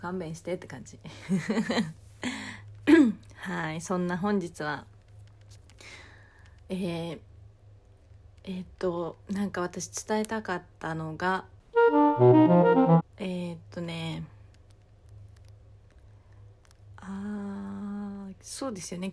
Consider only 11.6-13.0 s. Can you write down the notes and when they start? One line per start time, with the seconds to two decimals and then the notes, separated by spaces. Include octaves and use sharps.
11.76 A#4
11.90 D4
12.19 B2
12.33 D#4
12.48 F3
12.63 A#4
12.75 C4
12.87 E3